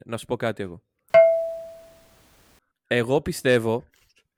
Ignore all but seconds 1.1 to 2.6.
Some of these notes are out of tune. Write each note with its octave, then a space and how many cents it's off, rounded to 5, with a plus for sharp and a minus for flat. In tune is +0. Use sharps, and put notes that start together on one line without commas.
E5 +5